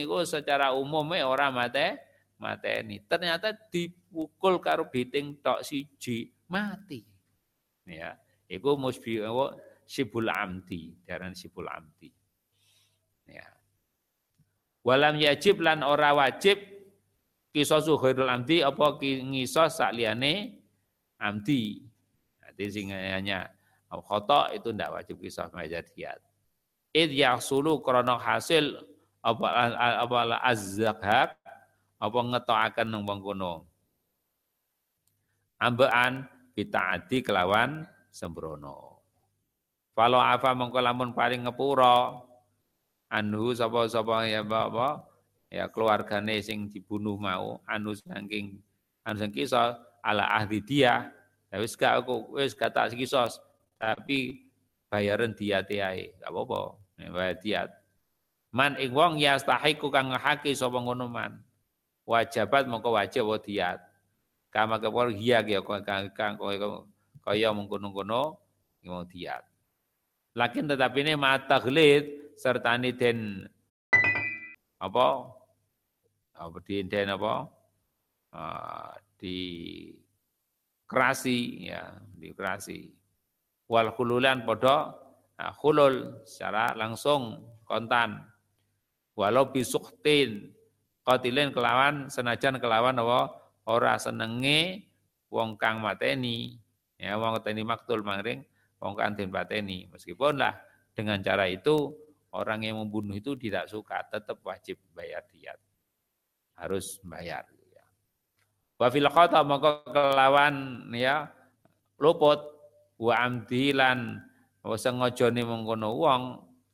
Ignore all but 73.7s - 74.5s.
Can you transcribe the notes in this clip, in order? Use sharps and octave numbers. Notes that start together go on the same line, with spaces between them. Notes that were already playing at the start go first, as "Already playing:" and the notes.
B6
D#7
D7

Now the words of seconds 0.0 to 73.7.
iku secara umumnya ora mate mateni ternyata dipukul karo biting tok siji mati ya iku musbi sibul amdi daran sibul amdi ya walam yajib lan ora wajib kisosu khairul amdi apa ngisos sak liyane amdi. Jadi hanya khotok itu tidak wajib kisah majad diat. Id yahsulu krono hasil apa apa azzahak apa ngetokaken nang wong kono. Ambaan adi kelawan sembrono. Falo apa mengko lamun paling ngepura anhu sapa-sapa ya apa? Ya keluargane sing dibunuh mau anu saking anu sing kisah ala ahli dia. Ya wis gak aku wis gak tak kisos tapi bayaran dia ae. Gak apa-apa. Ya, bayar diat. Man ing wong yastahiku kang ngehaki sapa ngono man wajibat mongko wajib wa diat? Kama kepol hiya ya kang kang kaya mengkono-kono mau diat. Lakin tetapi ini mata glit serta ini den